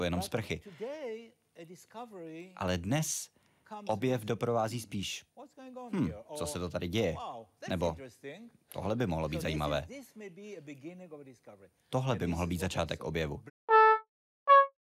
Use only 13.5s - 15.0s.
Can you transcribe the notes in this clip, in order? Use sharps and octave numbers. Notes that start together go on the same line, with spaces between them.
A4
C#5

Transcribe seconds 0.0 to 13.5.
jenom sprchy. Ale dnes objev doprovází spíš, hm, co se to tady děje? Nebo tohle by mohlo být zajímavé. Tohle by mohl být začátek objevu.